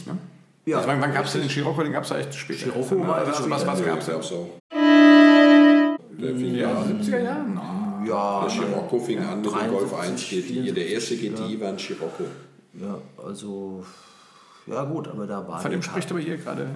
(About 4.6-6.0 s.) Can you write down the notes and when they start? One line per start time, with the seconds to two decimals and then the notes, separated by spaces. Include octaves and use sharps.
4.75 D4 E4 D#5